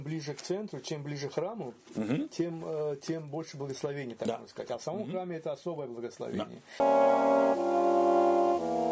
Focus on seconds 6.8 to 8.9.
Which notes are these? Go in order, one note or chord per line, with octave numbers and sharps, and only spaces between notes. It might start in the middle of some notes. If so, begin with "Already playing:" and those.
Already playing: C3 G3 A#3 C#4
G2 G3 C#4 F4
E2 E3 A#3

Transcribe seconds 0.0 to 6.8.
ближе к центру, чем ближе к храму, тем, э, тем больше благословений, так Да. можно сказать. А в самом храме это особое благословение.